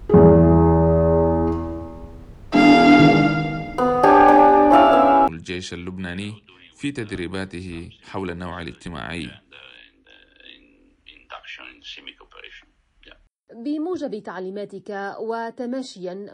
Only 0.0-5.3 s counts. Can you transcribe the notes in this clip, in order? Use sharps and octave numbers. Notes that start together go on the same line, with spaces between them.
E2 G#4
E1 B3 D4 G#4 F5
D#3
B3
D4 G4 C#5 G#5
D4
C#4 E4 F5 E6
B3 E5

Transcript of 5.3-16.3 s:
الجيش اللبناني في تدريباته حول النوع الاجتماعي. بموجب تعليماتك وتماشيا